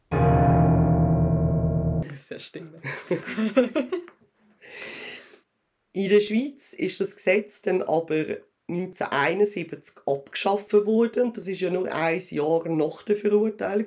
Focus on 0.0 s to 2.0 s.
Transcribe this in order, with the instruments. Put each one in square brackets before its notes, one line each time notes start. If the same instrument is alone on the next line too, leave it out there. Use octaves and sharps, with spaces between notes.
[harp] E1 D#2 A#2 C#3 G#4 A6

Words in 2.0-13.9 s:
muss ja stimmen. In der Schweiz ist das Gesetz dann aber 1971 abgeschafft worden. Das ist ja nur ein Jahr nach der Verurteilung